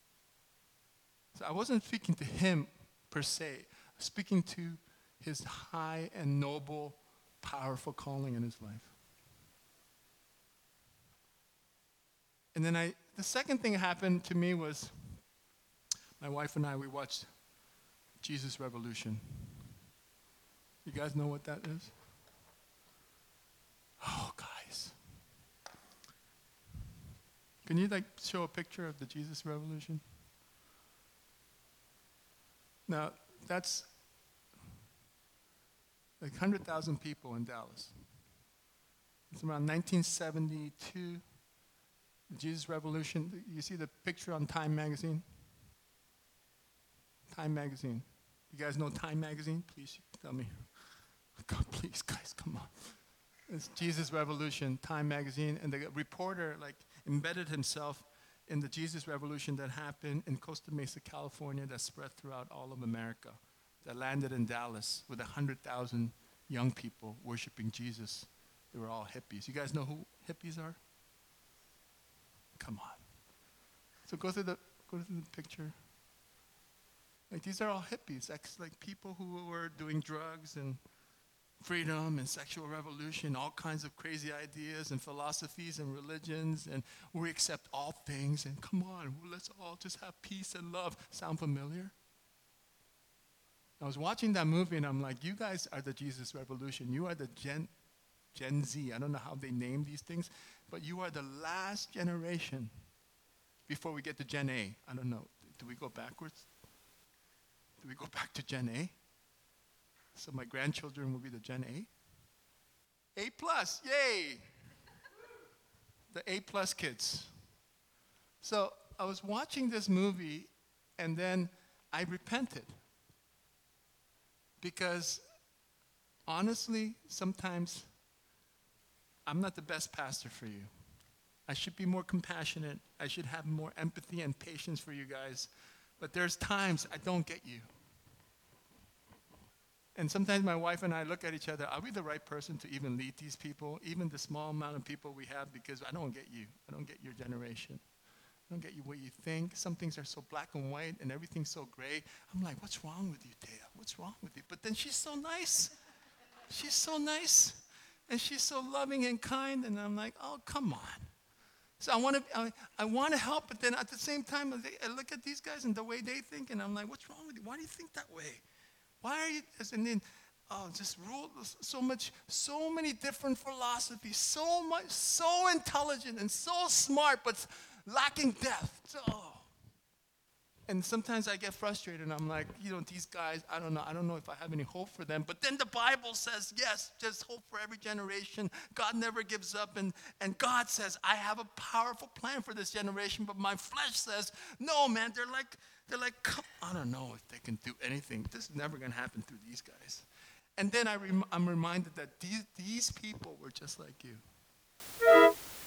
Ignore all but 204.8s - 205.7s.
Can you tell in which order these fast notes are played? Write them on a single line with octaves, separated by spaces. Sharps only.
A#4 E5 G#4 E4